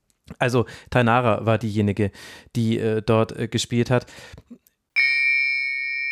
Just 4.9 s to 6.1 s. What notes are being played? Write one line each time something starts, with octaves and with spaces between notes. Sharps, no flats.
A#6 C#7 D7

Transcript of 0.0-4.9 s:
Also Tainara war diejenige, die äh, dort äh, gespielt hat.